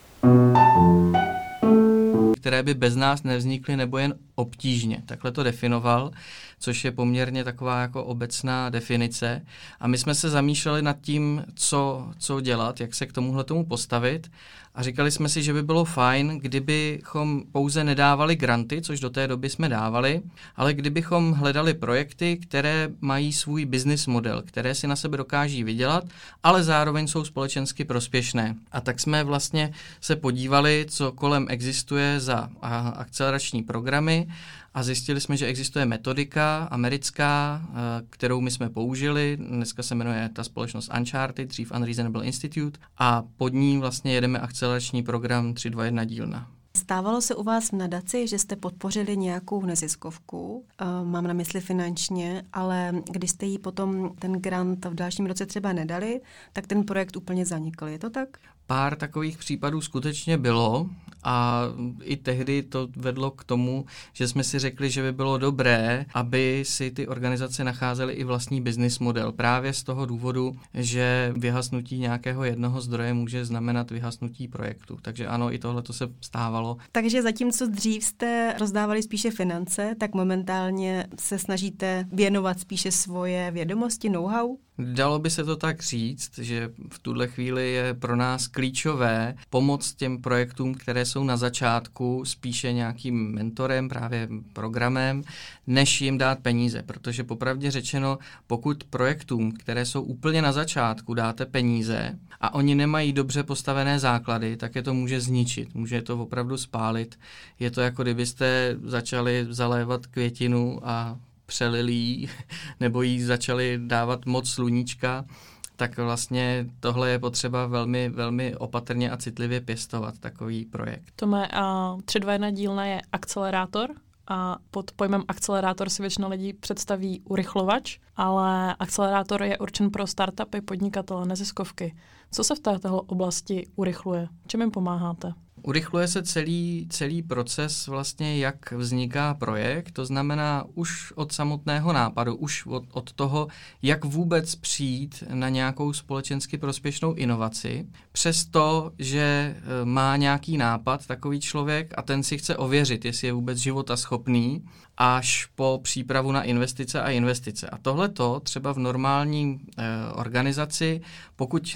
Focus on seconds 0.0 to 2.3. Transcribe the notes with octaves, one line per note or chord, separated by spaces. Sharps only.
B2
A5
F2
F#5
A3
A2